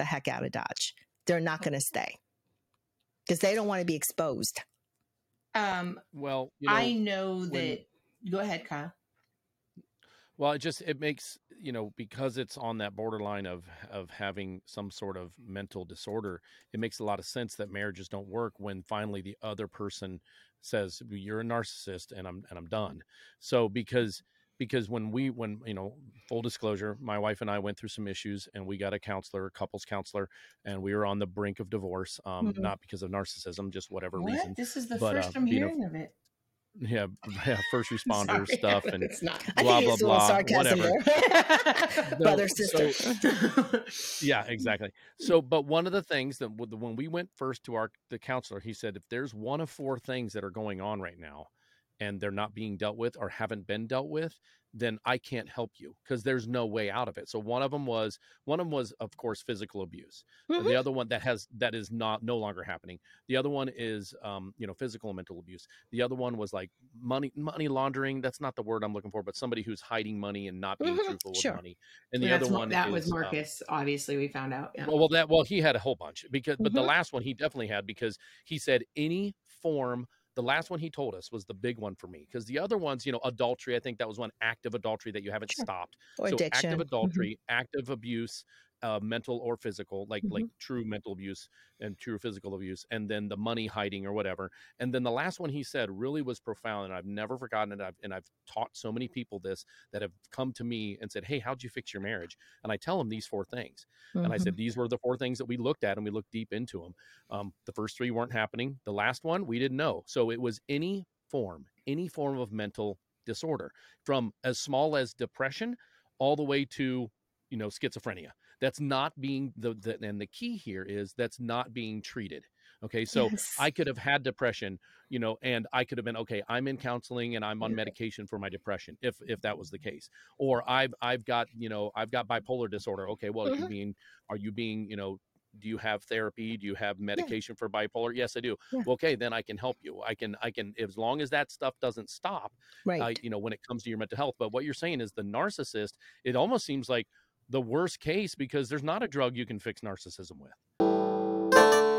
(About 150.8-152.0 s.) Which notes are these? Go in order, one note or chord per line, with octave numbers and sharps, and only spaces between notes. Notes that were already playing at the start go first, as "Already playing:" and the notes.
Already playing: A2 E3 G3
C5
D3 A3 D5
D5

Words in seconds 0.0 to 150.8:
the heck out of Dodge. They're not going to stay because they don't want to be exposed. Um, well, you know, I know when- that. Go ahead, Kyle. Well, it just it makes you know because it's on that borderline of of having some sort of mental disorder. It makes a lot of sense that marriages don't work when finally the other person says you're a narcissist and I'm and I'm done. So because because when we when you know full disclosure my wife and i went through some issues and we got a counselor a couples counselor and we were on the brink of divorce um Mhm. not because of narcissism just whatever What? reason This is the But, first uh, I'm you know, hearing of it. Yeah, yeah first responder Sorry. stuff and it's not. Blah, blah, blah, sarcasm whatever. there. Brother, so- sister. yeah exactly so but one of the things that when we went first to our the counselor he said if there's one of four things that are going on right now and they're not being dealt with or haven't been dealt with then i can't help you because there's no way out of it so one of them was one of them was of course physical abuse Mhm. the other one that has that is not no longer happening the other one is um you know physical and mental abuse the other one was like money money laundering that's not the word i'm looking for but somebody who's hiding money and not being Mhm, truthful with money and the That's other one that is, was um, Marcus. obviously, we found out. Yeah. well, well, that well, he had a whole bunch because, but the Mhm. last one he definitely had because he said any form. The last one he told us was the big one for me because the other ones, you know, adultery. I think that was one active adultery that you haven't Sure. stopped. Or so addiction. active Mhm. adultery, active abuse, uh, mental or physical, like like Mm-hmm. true mental abuse and true physical abuse, and then the money hiding or whatever. And then the last one he said really was profound, and I've never forgotten it. I've, and I've taught so many people this that have come to me and said, "Hey, how'd you fix your marriage?" And I tell them these four things. And I said, these were the four things that we looked at and we looked deep into them. Um, the first three weren't happening. The last one, we didn't know. So it was any form, any form of mental disorder from as small as depression all the way to, you know, schizophrenia. That's not being the, the and the key here is that's not being treated. Okay. So Yes. I could have had depression, you know, and I could have been okay. I'm in counseling and I'm on Yeah. medication for my depression, if if that was the case. Or I've I've got you know I've got bipolar disorder. Okay, well, are you Mhm. being are you being you know do you have therapy? Do you have medication for bipolar? Yes, I do. Yeah. Well, okay, then I can help you. I can I can as long as that stuff doesn't stop. right. Uh, you know when it comes to your mental health. But what you're saying is the narcissist. It almost seems like the worst case because there's not a drug you can fix narcissism with